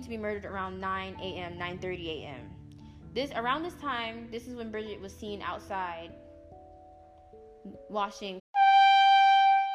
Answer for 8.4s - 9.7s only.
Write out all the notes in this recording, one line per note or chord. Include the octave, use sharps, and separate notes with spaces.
G5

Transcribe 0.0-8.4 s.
to be murdered around 9 a.m., 9:30 a.m. This around this time, this is when Bridget was seen outside washing